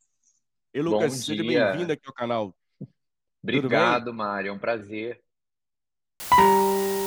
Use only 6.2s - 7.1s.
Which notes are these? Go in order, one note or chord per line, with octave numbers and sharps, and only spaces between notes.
B5
G3 A#5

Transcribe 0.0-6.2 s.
E Lucas, seja bem-vindo aqui ao canal. Obrigado, Mário, é um prazer.